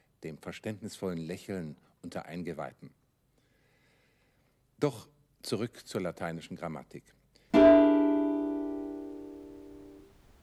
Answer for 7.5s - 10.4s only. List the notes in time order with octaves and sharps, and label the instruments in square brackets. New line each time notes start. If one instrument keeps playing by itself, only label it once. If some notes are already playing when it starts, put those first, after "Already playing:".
[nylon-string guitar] D4 E4 G4 G#4 A#4 E5